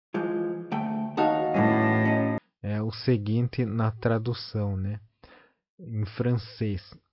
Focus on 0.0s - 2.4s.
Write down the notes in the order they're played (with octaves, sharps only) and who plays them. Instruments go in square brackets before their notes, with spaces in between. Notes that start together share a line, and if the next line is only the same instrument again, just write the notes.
[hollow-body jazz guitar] E3 F3 G#3
D2 A3 G5
[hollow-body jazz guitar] D#2 A4 [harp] D#4 F#4 F5
[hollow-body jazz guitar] E2 E3 C#4 [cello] A2
[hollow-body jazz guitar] C#4 D#4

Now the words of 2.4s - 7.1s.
é, o seguinte na tradução, né, em francês: